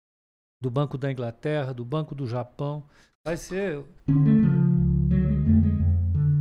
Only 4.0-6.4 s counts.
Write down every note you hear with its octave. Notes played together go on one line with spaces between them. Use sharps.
D3 C#4
A3
D3
C#3 F3
C#2
D3 F#3
G#3
F2 A3
G#3
F2
D3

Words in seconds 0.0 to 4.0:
do Banco da Inglaterra, do Banco do Japão. Vai ser